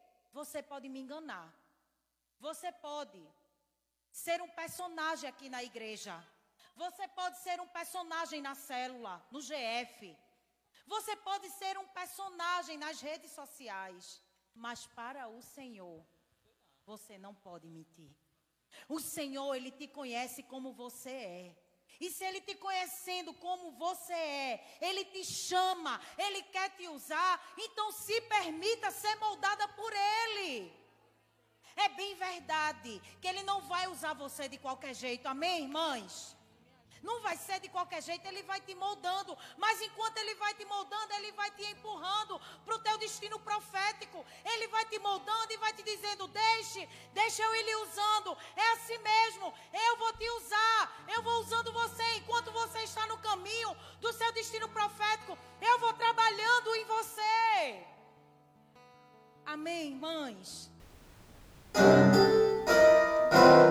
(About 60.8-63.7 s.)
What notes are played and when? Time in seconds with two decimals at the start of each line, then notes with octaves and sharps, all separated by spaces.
61.75 C2 F#2 D4 D#4 G#4
62.13 G4 A4
62.67 D#4 E4 A#4 D5 D#5
63.31 D#3 E3 F#3 C4 F4 B4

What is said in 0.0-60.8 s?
você pode me enganar, você pode ser um personagem aqui na igreja, você pode ser um personagem na célula, no GF, você pode ser um personagem nas redes sociais, mas para o Senhor, você não pode mentir. O Senhor, Ele te conhece como você é. E se Ele te conhecendo como você é, Ele te chama, Ele quer te usar, então se permita ser moldada por Ele. É bem verdade que Ele não vai usar você de qualquer jeito, amém, irmãs? Não vai ser de qualquer jeito, ele vai te moldando. Mas enquanto ele vai te moldando, ele vai te empurrando para o teu destino profético. Ele vai te moldando e vai te dizendo: deixe, deixe eu ir lhe usando. É assim mesmo, eu vou te usar. Eu vou usando você enquanto você está no caminho do seu destino profético. Eu vou trabalhando em você. Amém, mães?